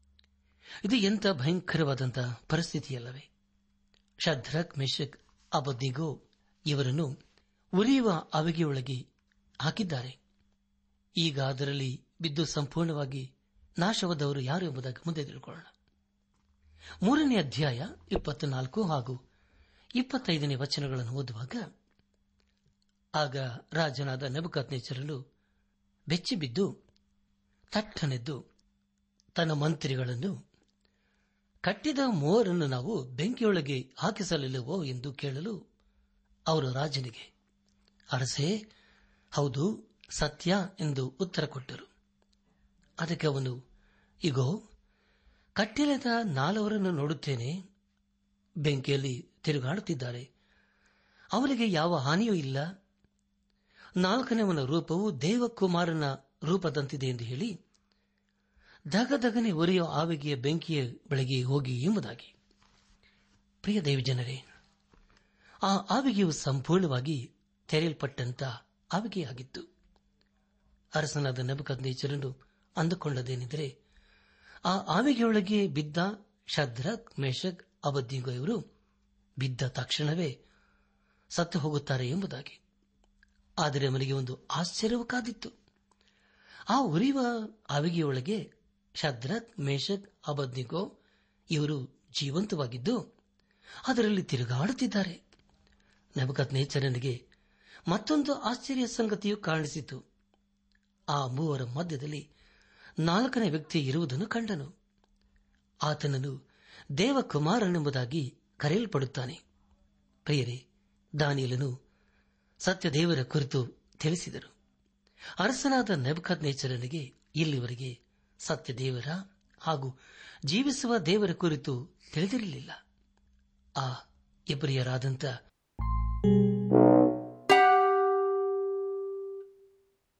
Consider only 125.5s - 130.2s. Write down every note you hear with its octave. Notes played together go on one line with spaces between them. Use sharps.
A1 C6
B2 G3 G#4
B1
G4 F#5